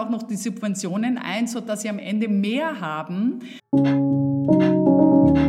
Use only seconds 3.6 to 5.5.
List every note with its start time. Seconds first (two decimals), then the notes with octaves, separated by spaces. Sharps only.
3.73 C#3 C#4
4.11 C#3
4.48 F#3 D#4
4.86 F#3 C#4
4.99 D#4
5.11 C#4
5.23 D#2